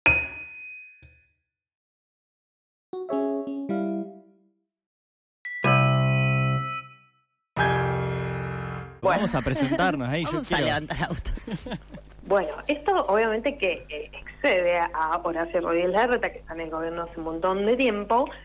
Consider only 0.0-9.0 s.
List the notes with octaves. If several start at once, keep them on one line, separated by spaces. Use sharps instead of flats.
D#7
F#4
C#4 G#4 C#5 E5
C#4
G3 E4 F5
B6
C2 E6 D#7
C2 F2 G4 G#5 G6 G#6